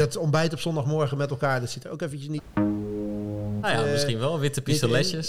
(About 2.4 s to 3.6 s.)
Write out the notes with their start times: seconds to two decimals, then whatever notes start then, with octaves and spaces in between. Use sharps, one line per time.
2.57 G#2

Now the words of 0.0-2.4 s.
dat ontbijt op zondagmorgen met elkaar, dat zit er ook eventjes niet...